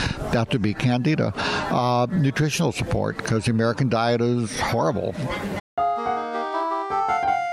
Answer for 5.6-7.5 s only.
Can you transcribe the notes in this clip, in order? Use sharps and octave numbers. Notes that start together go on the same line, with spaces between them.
G#4 F5
A#3
F#5
D#4
G4
E4
G4
A4 G5
F5 F#5
G5
F5 F#5